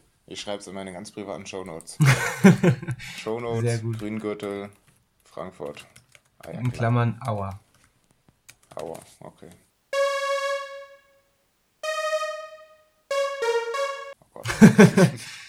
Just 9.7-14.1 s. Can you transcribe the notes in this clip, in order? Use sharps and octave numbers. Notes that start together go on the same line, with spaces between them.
C#5
D#5
C#5
A#4
C#5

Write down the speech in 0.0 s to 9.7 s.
Ich schreibe es in meine ganz privaten Shownotes. Shownotes, Grüngürtel, Frankfurt. Ah, ja, In Klammern Aua. aua, okay.